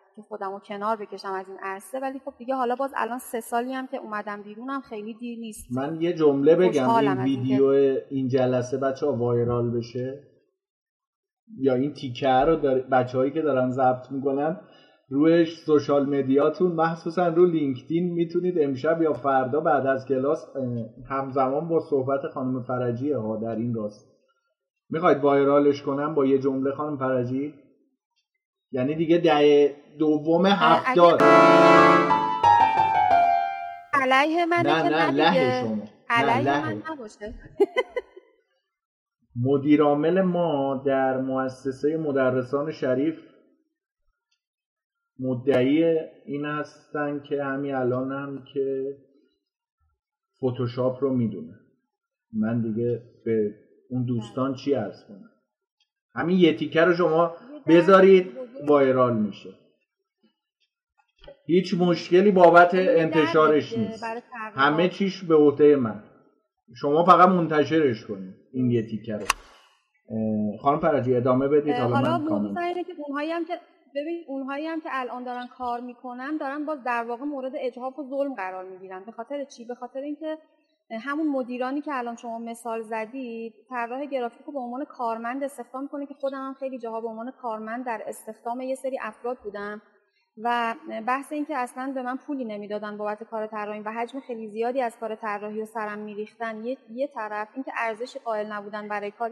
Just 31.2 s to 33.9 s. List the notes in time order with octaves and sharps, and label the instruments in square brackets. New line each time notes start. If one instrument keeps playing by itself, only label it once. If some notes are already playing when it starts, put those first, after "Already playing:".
Already playing: [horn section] D3 F3 A3 C#4 E4 [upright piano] D#6 F6
[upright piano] D6 E6
A5 B5
G#5 A#5
G5 A5
G5 A5
F#5 G#5
F5 G5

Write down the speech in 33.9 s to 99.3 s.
علیه منه نه نه له شما. علیه من نباشه. مدیرعامل ما در مؤسسه مدرسان شریف مدعی این هستن که همین الان هم که فتوشاپ رو می‌دونه. من دیگه به اون دوستان چی ارز کنم؟ همین یه تیکه رو شما بذارید وایرال میشه. هیچ مشکلی بابت انتشارش نیست. همه چیش به عهده من. شما فقط منتشرش کنید این یه تیکه رو. خانم فرجی ادامه بدید حالا, من که اونهایی هم که ببین اونهایی هم که الان دارن کار می‌کنن دارن باز در واقع مورد اجحاف و ظلم قرار می‌گیرن. به خاطر چی؟ به خاطر اینکه همون مدیرانی که الان شما مثال زدید طراح گرافیک رو به عنوان کارمند استخدام می‌کنه که خودم هم خیلی جاها به عنوان کارمند در استخدام یه سری افراد بودم. و بحث این که اصلا به من پولی نمی‌دادن بابت کار طراحی و حجم خیلی زیادی از کار طراحی و سرم میریختن یه, یه طرف اینکه ارزش قائل نبودن برای کار